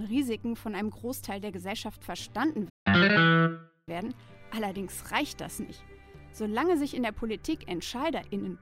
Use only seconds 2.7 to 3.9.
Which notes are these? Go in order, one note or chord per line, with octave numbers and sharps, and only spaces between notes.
G2
F3
G3
G#3
E3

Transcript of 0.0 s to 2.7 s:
Risiken von einem Großteil der Gesellschaft verstanden